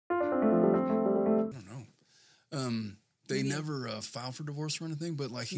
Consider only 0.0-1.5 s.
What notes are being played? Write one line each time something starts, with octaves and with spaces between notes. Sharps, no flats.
F4
D4
C4
A3
F3
G3
C4
A3
G3
G3
A3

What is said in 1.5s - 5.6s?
don't know. Um, they Maybe. never uh, filed for divorce or anything, but like he